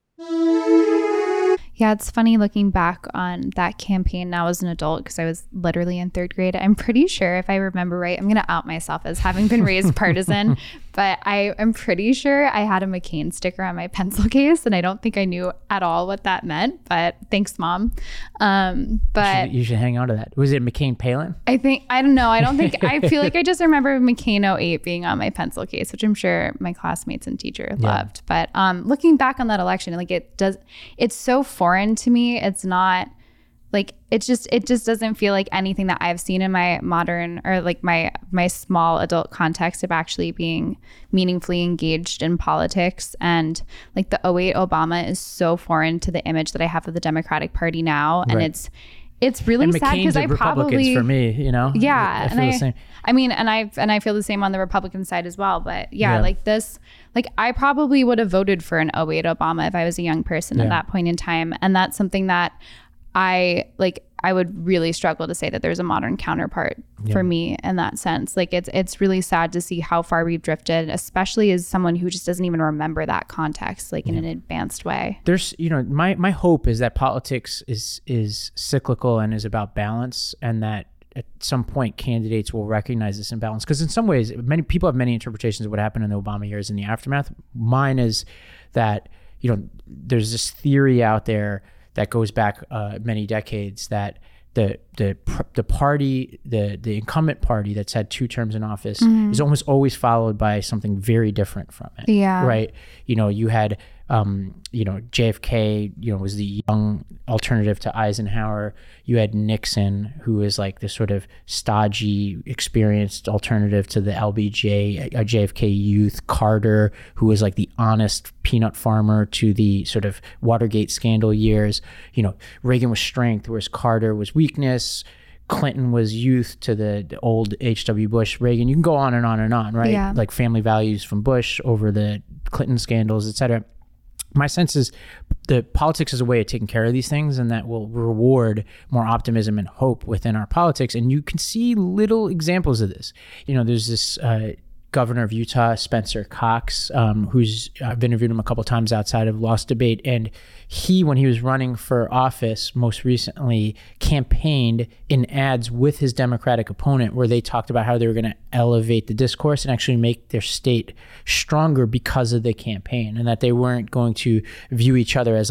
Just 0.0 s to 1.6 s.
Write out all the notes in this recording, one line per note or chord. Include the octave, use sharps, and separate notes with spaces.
E4
A4
G#4
F#4